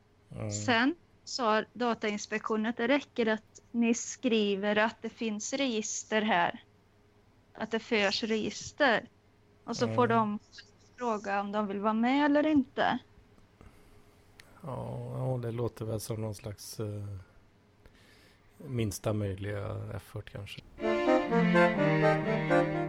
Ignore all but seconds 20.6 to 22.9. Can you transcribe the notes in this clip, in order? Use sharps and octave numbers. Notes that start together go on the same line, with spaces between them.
A3 D4 F4
C4 D#4
F3 A3 A#3
F4 C5 F5 A5
D#3 G3 D4
A4 D#5 G5
D#3 G3 A3
D4 F4 C5 G5
F4